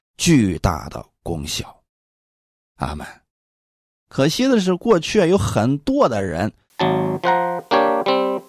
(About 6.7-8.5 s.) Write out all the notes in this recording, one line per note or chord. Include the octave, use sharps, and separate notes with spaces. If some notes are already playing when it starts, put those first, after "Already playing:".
G#1 F#3 A5
F3 C5 F#5 A#5
A#3 D4 G4 C#5
G3 C4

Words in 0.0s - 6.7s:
巨大的功效。阿门。可惜的是，过去有很多的人